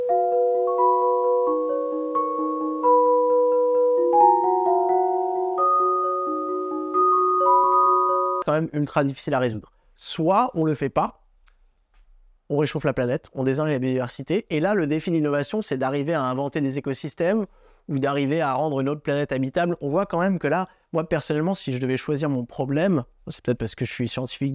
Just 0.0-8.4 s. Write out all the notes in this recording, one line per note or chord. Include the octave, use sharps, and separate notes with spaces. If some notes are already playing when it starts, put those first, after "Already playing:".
Already playing: B4
F#4 F5
B4
F#4
C#6
F#4 B5
B4
B4
D#4 C#6
C#5
D#4
A#4 C#6
D#4
D#4
B4 B5
B4
B4
B4
B4
F4
G#5
F#4 A#5
F#4 F#5
F#4 F5
F#4 F#5
F#4
F#4
C#5 D#6
F#4
C#5
D#4
F#4
D#4
F#4 D#6
C#6
F#4
D#6
C#5
B5
F#4 C#6
D#6
F#4 C#6
C#5